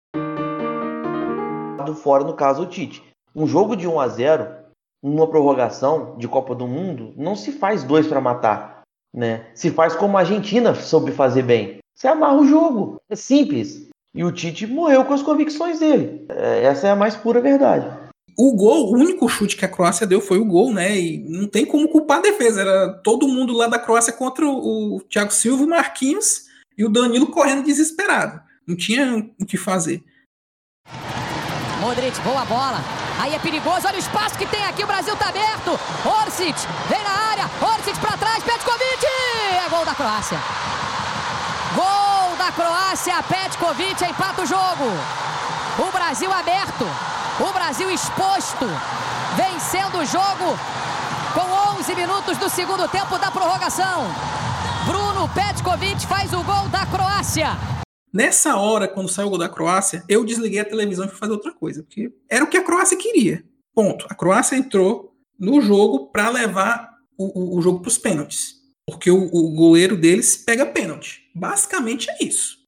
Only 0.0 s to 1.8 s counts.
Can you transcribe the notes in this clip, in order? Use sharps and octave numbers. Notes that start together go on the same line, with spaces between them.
D#3 D4
D#3 D4
A#3 D4
A#3 D#4
D#3 F4
D#4
F4
A#3 G4
G#4
D#3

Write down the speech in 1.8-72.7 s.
do fora, no caso o Tite. Um jogo de 1 a 0 numa prorrogação de Copa do Mundo, não se faz dois para matar. Né? Se faz como a Argentina soube fazer bem. Você amarra o jogo. É simples. E o Tite morreu com as convicções dele. É, essa é a mais pura verdade. O gol, o único chute que a Croácia deu foi o gol, né? E não tem como culpar a defesa. Era todo mundo lá da Croácia contra o, Thiago Silva, o Marquinhos e o Danilo correndo desesperado. Não tinha o que fazer. Modric, boa bola. Aí é perigoso, olha o espaço que tem aqui, o Brasil tá aberto. Orsic, vem na área, Orsic para trás, Petkovic! É gol da Croácia. Gol da Croácia, Petkovic empata o jogo. O Brasil aberto, o Brasil exposto, vencendo o jogo com 11 minutos do segundo tempo da prorrogação. Bruno Petkovic faz o gol da Croácia. Nessa hora, quando saiu o gol da Croácia, eu desliguei a televisão e fui fazer outra coisa, porque era o que a Croácia queria. Ponto. A Croácia entrou no jogo para levar o, o, o jogo para os pênaltis. Porque o, o, goleiro deles pega pênalti. Basicamente é isso.